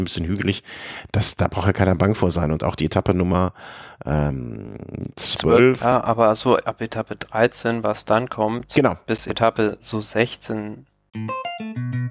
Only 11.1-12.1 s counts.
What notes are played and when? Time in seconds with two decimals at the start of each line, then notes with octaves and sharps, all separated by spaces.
11.15 A2
11.29 C5
11.45 F5
11.60 A3
11.76 B2
11.93 B2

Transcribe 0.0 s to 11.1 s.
ein bisschen hügelig. Das, da braucht ja keiner Bang vor sein. Und auch die Etappe Nummer ähm, 12. Ja, aber so ab Etappe 13, was dann kommt, genau. bis Etappe so 16,